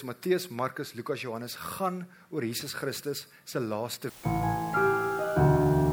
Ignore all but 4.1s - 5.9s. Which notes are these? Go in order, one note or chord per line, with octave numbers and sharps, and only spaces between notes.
A1 C#7
G#5
G4 G#5 D6 E6 F6 C7
D#5 F#6
E1 D2 F#4 G6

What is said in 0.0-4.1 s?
Matteus, Markus, Lukas, Johannes gaan oor Jesus Christus se laaste